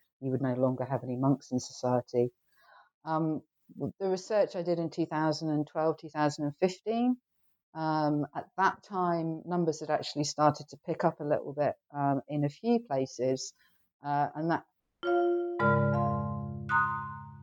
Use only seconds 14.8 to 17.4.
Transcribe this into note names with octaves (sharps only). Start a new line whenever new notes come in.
F4 C#5 F5
G#2 C#3 G#3 A#4 D5 F6
F2 F5 C6
A#5 C6 D#6 F#6